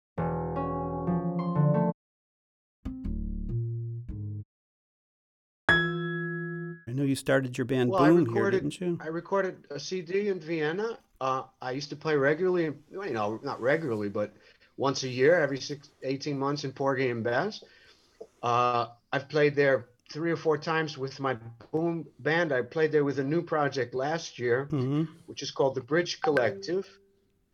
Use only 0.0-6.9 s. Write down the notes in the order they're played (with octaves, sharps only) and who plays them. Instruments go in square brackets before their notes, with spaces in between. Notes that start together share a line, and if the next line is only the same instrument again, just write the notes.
[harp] E1
C#4
F3
C6
D3
A3
[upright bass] C4
D1 F#3
A#2
G#2 D3
[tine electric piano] E3 F4 E6 [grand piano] G#6